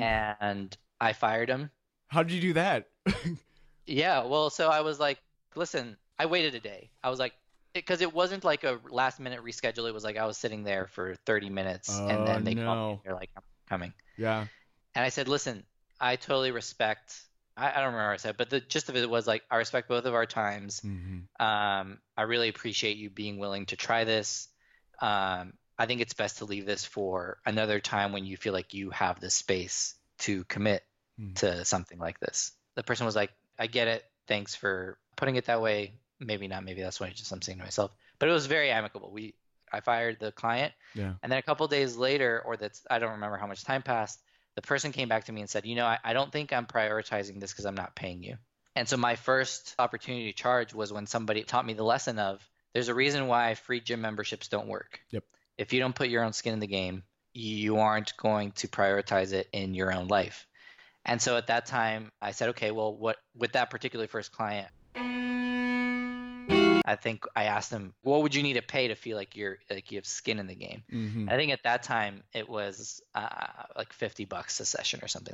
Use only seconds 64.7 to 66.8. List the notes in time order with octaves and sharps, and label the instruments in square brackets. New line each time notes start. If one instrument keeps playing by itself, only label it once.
[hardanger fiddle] B3
[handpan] F3 G#3 E4 [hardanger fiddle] F#4 F5 [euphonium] G4